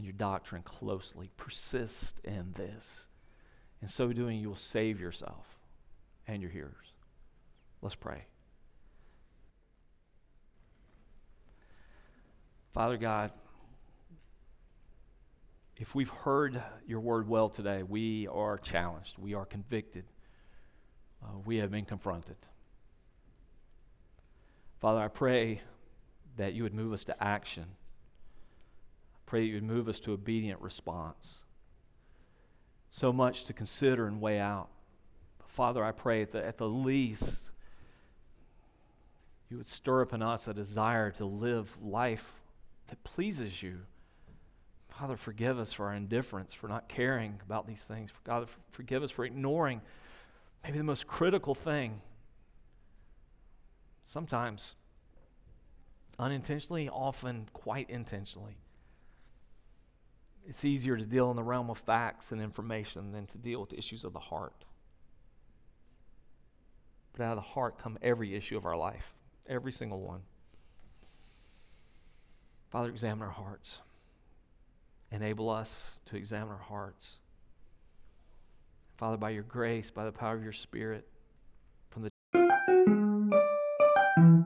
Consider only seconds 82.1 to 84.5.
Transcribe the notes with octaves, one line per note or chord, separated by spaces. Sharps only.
F4
G5
F#4
G#3
D5
D5
G5
E3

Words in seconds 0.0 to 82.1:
your doctrine closely. Persist in this. In so doing, you will save yourself and your hearers. Let's pray. Father God, if we've heard your word well today, we are challenged, we are convicted, uh, we have been confronted. Father, I pray that you would move us to action. I pray that you would move us to obedient response. So much to consider and weigh out. But Father, I pray that at the least, you would stir up in us a desire to live life that pleases you Father, forgive us for our indifference, for not caring about these things. God, forgive us for ignoring maybe the most critical thing. Sometimes unintentionally, often quite intentionally. It's easier to deal in the realm of facts and information than to deal with issues of the heart. But out of the heart come every issue of our life, every single one. Father, examine our hearts. Enable us to examine our hearts. Father, by your grace, by the power of your Spirit, from the